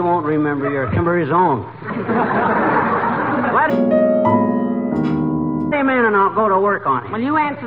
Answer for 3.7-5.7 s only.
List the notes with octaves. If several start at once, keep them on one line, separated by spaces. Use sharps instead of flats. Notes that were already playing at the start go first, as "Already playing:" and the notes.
Already playing: B1 A#2 G#3 C#5
D#5
B1 A#2 G#3 B5
E1 D#2 D#3